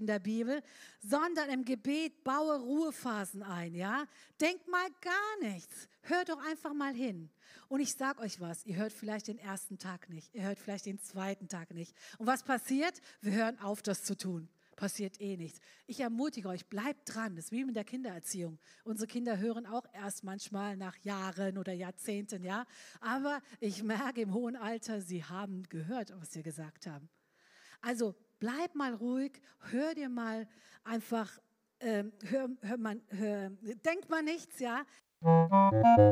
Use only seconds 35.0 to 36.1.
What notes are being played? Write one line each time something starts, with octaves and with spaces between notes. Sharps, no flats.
E3
G3
A2
A#3
G#2